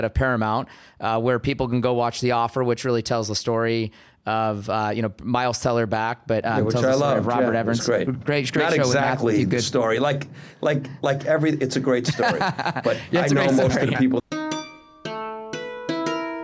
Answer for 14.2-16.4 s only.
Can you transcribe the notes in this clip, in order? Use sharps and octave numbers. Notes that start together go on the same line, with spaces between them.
D#4
D6
A3
B4
E4
A#4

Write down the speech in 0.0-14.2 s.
of Paramount, uh, where people can go watch The Offer, which really tells the story of uh, you know Miles Teller back, but um, yeah, which I love. Robert yeah, Evans. Great, great, great Not show exactly the story. Like, like, like every. It's a great story, but yeah, I know most story, of the people